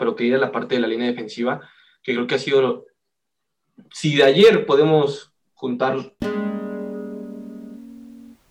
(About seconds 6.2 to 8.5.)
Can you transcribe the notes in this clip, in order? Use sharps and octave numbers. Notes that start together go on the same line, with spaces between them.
G3 G#3 A#3 C#4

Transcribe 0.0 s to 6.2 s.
pero quería ir a la parte de la línea defensiva que creo que ha sido, si de ayer podemos juntar